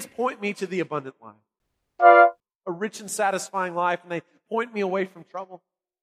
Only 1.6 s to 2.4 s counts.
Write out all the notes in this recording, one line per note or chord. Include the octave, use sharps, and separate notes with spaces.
F4 B4 D5 F5